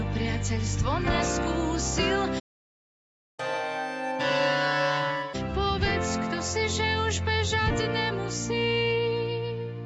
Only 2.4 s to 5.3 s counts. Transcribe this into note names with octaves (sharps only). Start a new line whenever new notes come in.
D#3 C4 C#4 G5 A5
D3 C#5 D5 B5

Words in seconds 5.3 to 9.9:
Povedz, kto si, že už bežať nemusí.